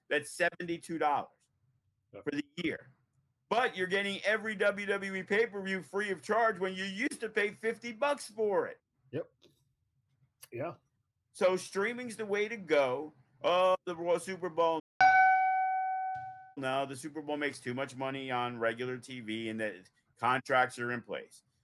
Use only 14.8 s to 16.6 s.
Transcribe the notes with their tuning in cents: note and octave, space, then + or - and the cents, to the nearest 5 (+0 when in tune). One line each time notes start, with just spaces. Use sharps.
F#5 +35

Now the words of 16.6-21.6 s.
No, the Super Bowl makes too much money on regular TV and the contracts are in place.